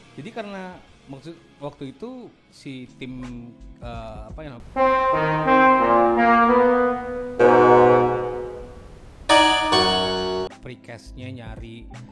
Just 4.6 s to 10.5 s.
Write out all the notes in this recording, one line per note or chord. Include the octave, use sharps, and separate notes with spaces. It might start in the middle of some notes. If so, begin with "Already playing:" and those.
C4
D#3
C4
A#2
A#3
B3
G#2 B2
D#4 D5 D#5 F#5 G#5
F#2 F#5 C#6